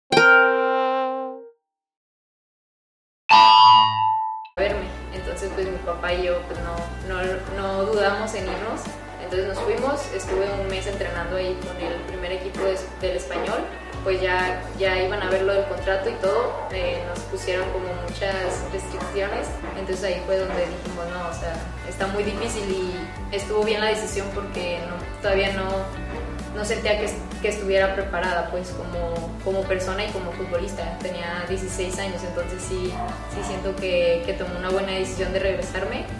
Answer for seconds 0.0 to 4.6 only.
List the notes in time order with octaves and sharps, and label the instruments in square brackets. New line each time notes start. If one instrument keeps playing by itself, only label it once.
[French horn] C4 [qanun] A#4 G5
[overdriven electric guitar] A5 B5